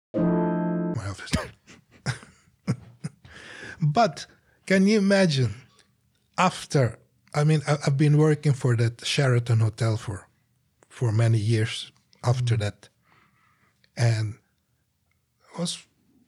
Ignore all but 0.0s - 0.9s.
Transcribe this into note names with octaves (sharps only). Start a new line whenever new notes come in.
F3 A3 D4 E4 C5 D#5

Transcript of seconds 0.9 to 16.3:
my office. but can you imagine after, I mean, I- I've been working for that Sheraton Hotel for, for many years after hmm. that. And was